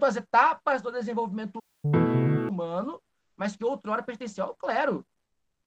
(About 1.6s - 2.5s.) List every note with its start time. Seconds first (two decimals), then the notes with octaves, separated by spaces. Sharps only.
1.84 D3
1.93 B2 E3 A3 E4
2.14 C3
2.27 D3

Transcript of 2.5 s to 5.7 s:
humano, mas que outrora pertenciam ao clero.